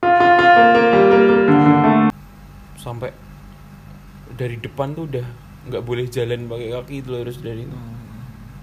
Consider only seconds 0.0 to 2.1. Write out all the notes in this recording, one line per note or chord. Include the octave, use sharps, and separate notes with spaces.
F4
F4
F4
A#3
A#3
G3
A#3
A#3
D3
D3
A3